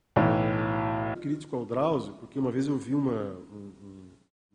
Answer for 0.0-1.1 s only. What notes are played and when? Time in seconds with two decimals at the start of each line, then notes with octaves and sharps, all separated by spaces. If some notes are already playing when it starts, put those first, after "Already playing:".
0.16 B1 A2 E3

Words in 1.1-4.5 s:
crítico ao Drauzio, porque uma vez eu vi uma, um, um,